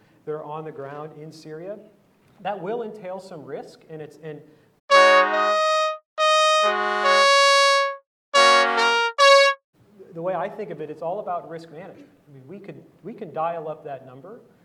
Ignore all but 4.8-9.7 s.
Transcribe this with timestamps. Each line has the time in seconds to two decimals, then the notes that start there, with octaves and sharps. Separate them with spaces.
4.91 G#3 D#4 F#4 C#5
5.34 D#5
6.19 D#5
6.63 G#3 F#4
7.05 C#5
8.34 A#3 C#4 F#4 C#5
8.77 A#4
9.19 C#5